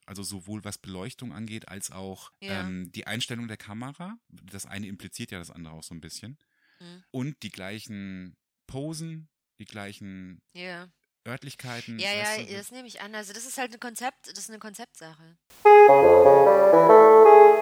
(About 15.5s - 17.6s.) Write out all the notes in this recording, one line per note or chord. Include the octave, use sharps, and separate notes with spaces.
G#4
C#3
F2
C#3
G3
E3
A3
G#4